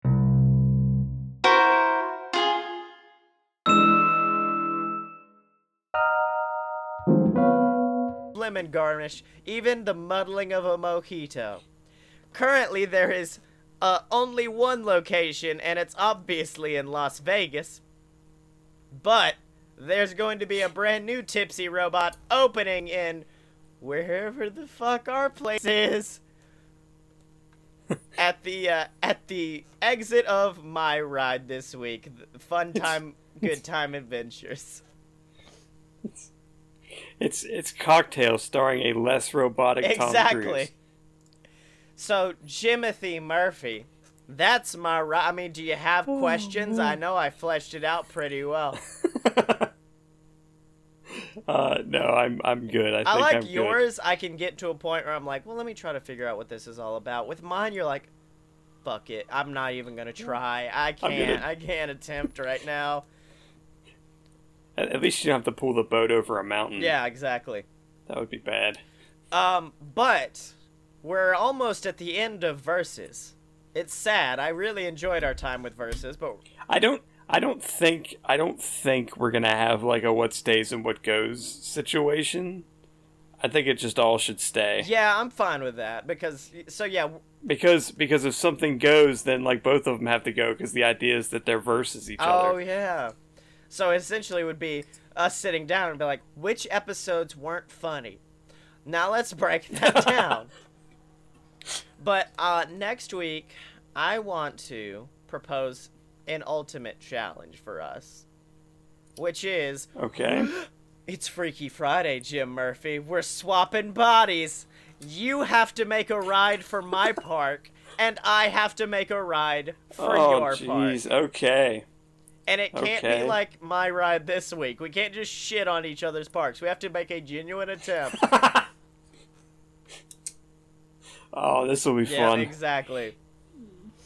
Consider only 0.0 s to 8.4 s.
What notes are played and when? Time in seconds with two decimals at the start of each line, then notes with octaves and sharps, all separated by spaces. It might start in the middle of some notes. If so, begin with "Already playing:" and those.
0.05 C2
1.44 E4 F#4 A#4 C5
2.33 F4 G#4 G#5
3.66 E3 G#3 D4 E6 E7
5.94 D#5 F#5 A#5 D#6 F6
7.07 D#3 F3 F#3 G#3 A3 C4
7.35 B3 B4 C#5 F5